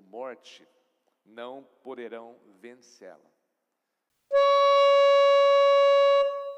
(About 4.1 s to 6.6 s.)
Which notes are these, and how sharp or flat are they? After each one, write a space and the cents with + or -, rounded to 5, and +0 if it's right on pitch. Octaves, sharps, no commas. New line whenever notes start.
C#5 +20